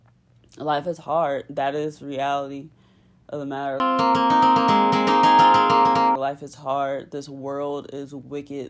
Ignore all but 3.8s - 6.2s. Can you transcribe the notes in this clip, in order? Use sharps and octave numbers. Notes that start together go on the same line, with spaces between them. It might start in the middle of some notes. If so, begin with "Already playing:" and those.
Already playing: C4 F4
A#3
A#3
D#4
C4
A#3
G#3 C4
G#3 C4
A#3 D#4
D#4 G#4
C4 F4
G#3 C4
A#3
A#3
A#3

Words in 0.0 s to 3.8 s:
life is hard. That is reality of the matter.